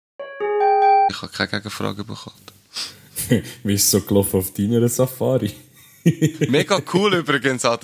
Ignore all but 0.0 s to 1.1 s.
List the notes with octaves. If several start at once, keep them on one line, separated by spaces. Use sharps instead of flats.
C#5
G#4
G5
G5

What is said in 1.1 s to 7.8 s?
Ich habe keine Gegenfrage bekommen. Wie ist es so gelaufen auf deiner Safari? Mega cool übrigens, Alter.